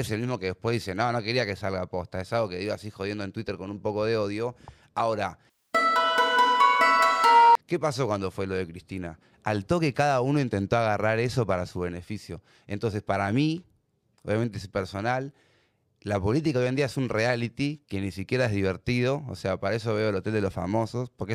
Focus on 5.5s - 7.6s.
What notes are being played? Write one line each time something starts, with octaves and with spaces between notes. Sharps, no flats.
E5
B4
B4
B4
C#5
E5
E5
A#4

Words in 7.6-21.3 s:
¿qué pasó cuando fue lo de Cristina? Al toque cada uno intentó agarrar eso para su beneficio. Entonces, para mí, obviamente es personal, la política hoy en día es un reality que ni siquiera es divertido. O sea, para eso veo el Hotel de los Famosos, porque